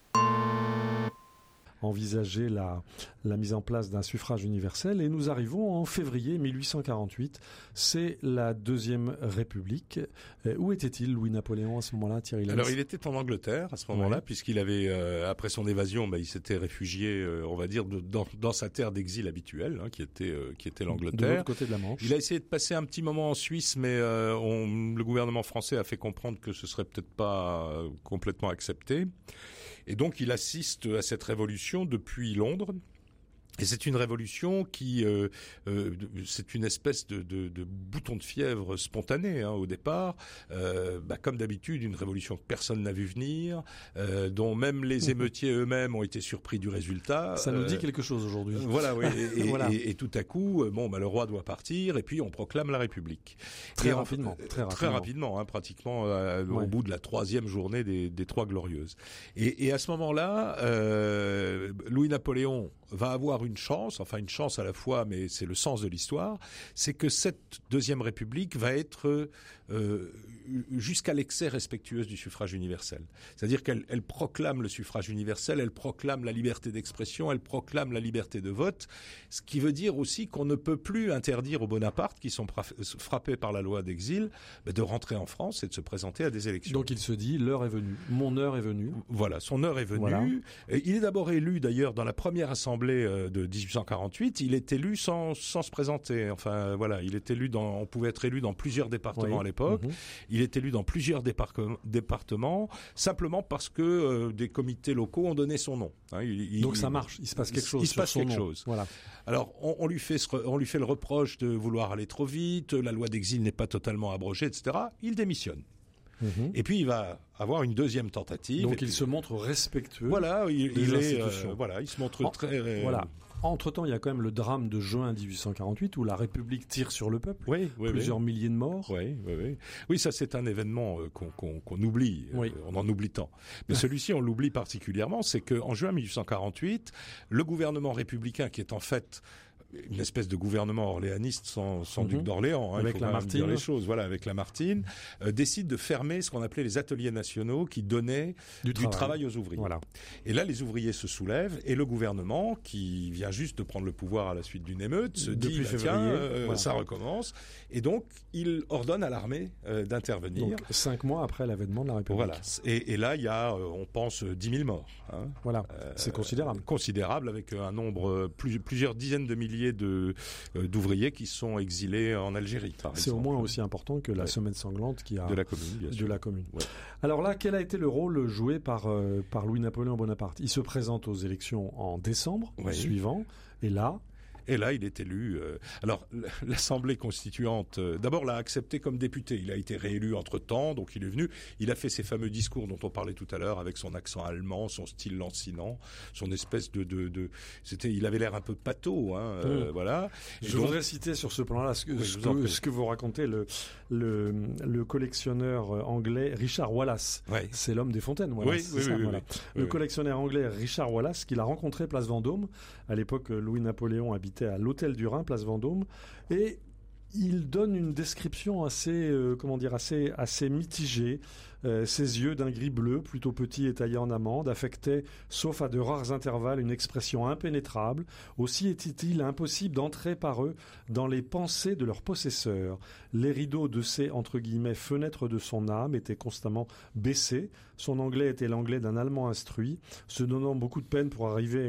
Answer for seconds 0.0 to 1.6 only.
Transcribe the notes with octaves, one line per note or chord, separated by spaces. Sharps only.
A#2 A3 C6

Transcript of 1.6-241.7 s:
envisager la, la mise en place d'un suffrage universel. Et nous arrivons en février 1848. C'est la deuxième République. Euh, où était-il, Louis-Napoléon, à ce moment-là, Thierry Alors il était en Angleterre à ce moment-là, puisqu'il avait, euh, après son évasion, bah, il s'était réfugié, euh, on va dire, de- dans, dans sa terre d'exil habituelle, hein, qui était euh, qui était De l'Angleterre. l'autre côté de la Manche. Il a essayé de passer un petit moment en Suisse, mais euh, on, le gouvernement français a fait comprendre que ce serait peut-être pas euh, complètement accepté. Et donc il assiste à cette révolution depuis Londres. Et c'est une révolution qui, euh, euh, c'est une espèce de, de, de bouton de fièvre spontané hein, au départ. Euh, bah, comme d'habitude, une révolution que personne n'a vu venir, euh, dont même les émeutiers eux-mêmes ont été surpris du résultat. Ça nous dit Euh, quelque chose aujourd'hui. Voilà, oui. Et, et- Voilà. et- et tout à coup, euh, bon, bah, le roi doit partir, et puis on proclame la République. Très Et en- rapidement, très très rapidement. rapidement, hein, pratiquement Ouais. au bout de la troisième journée des, des Trois Glorieuses. Et, et à ce moment-là, euh, Louis Napoléon va avoir une chance, enfin une chance à la fois, mais c'est le sens de l'histoire, c'est que cette deuxième République va être euh, jusqu'à l'excès respectueuse du suffrage universel. C'est-à-dire qu'elle elle proclame le suffrage universel, elle proclame la liberté d'expression, elle proclame la liberté de vote, ce qui veut dire aussi qu'on ne peut plus interdire aux Bonaparte, qui sont fra- frappés par la loi d'exil, bah, de rentrer en France et de se présenter à des élections. Donc il se dit, l'heure est venue. Mon heure est venue. Voilà, son heure est venue. Voilà. Il est d'abord élu, d'ailleurs, dans la première assemblée euh, de 1848. Il est élu sans, sans se présenter. Enfin, voilà, il est élu dans, on pouvait être élu dans plusieurs départements Oui. à l'époque. Mhm. Il est élu dans plusieurs départements, départements simplement parce que euh, des comités locaux ont donné son nom. Hein, il- il- Donc ça marche, il se passe quelque chose. Il se passe quelque nom. chose. Voilà. Alors, on, on lui fait ce on lui fait le reproche de vouloir aller trop vite. La loi d'exil n'est pas totalement abrogée, etc. Il démissionne. Mhm. Et puis il va avoir une deuxième tentative. Donc il puis- se montre respectueux. voilà, il, des il est, euh, voilà, il se montre En- très. euh, Voilà. Entre-temps, il y a quand même le drame de juin 1848 où la République tire sur le peuple. Oui, oui, Plusieurs milliers de morts. Oui, oui, oui. Oui, ça c'est un événement euh, qu'on oublie. Oui. Euh, on en oublie tant. Mais celui-ci, on l'oublie particulièrement, c'est que en juin 1848, le gouvernement républicain, qui est en fait une espèce de gouvernement orléaniste sans, sans Mhm. duc d'Orléans, hein, Avec Lamartine. dire les choses. Voilà, avec Lamartine, euh, décide de fermer ce qu'on appelait les ateliers nationaux qui donnaient Du du, travail. travail. aux ouvriers. Voilà. Et là, les ouvriers se soulèvent et le gouvernement, qui vient juste de prendre le pouvoir à la suite d'une émeute, se Depuis dit bah, février, tiens, euh, voilà. ça recommence. Et donc, il ordonne à l'armée euh, d'intervenir. Cinq mois après l'avènement de la République. Voilà. Et, et là, il y a, euh, on pense, euh, 10 000 morts. Hein. Voilà. C'est considérable. Considérable, avec un nombre, euh, plus- plusieurs dizaines de milliers de euh, d'ouvriers qui sont exilés en Algérie. C'est au moins aussi important que la Ouais. semaine sanglante qui a de la commune, bien de la commune. Ouais. Alors là, quel a été le rôle joué par euh, par Louis-Napoléon Bonaparte? Il se présente aux élections en décembre suivant, et là, Et là, il est élu. euh, alors, l'Assemblée constituante, euh, d'abord, l'a accepté comme député. Il a été réélu entre temps, donc il est venu. Il a fait ses fameux discours dont on parlait tout à l'heure, avec son accent allemand, son style lancinant, son espèce de, de, de c'était, il avait l'air un peu pâteau, hein, euh, Mm. voilà. Et je donc- voudrais citer sur ce plan-là ce, que, Oui, ce que- prie. ce que vous racontez le le, le collectionneur euh, anglais Richard Wallace. Ouais. C'est l'homme des fontaines, Wallace. Oui, oui, ça, voilà. Le collectionneur anglais Richard Wallace, qu'il a rencontré place Vendôme. À l'époque, Louis-Napoléon habitait à l'hôtel du Rhin, place Vendôme. Et il donne une description assez, euh, comment dire, assez, assez mitigée. Euh, ses yeux d'un gris bleu, plutôt petits et taillés en amande, affectaient, sauf à de rares intervalles, une expression impénétrable. Aussi était-il impossible d'entrer par eux dans les pensées de leurs possesseurs. Les rideaux de ces, entre guillemets, fenêtres de son âme étaient constamment baissés. Son anglais était l'anglais d'un Allemand instruit, se donnant beaucoup de peine pour arriver à